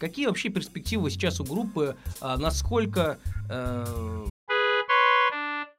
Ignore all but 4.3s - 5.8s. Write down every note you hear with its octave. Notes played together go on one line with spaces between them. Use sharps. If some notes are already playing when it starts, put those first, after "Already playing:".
G#4 B4
B4 C#5 C6
D4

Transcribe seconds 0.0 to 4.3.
Какие вообще перспективы сейчас у группы? Э, насколько